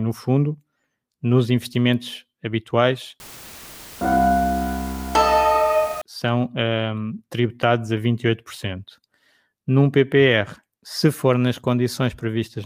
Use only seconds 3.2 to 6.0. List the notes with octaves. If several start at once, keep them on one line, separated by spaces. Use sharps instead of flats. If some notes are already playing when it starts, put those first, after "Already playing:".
C2 F5 F#5
A4 D#5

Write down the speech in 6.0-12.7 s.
são um, tributados a 28%. Num PPR, se for nas condições previstas